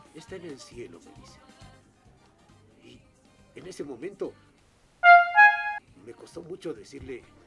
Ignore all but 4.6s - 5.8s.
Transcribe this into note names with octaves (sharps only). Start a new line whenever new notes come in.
F5
G#5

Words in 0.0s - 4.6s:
Está en el cielo, me dice. Y en ese momento